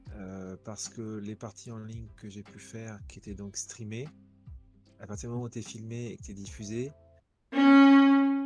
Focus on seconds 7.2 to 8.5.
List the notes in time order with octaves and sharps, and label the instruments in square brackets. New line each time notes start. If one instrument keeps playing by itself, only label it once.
[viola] C#4